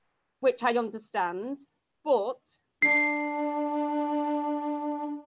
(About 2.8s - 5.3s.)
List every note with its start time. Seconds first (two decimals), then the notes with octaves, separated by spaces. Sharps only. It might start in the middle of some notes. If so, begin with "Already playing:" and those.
2.82 D4 C7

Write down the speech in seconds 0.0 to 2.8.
which I understand, but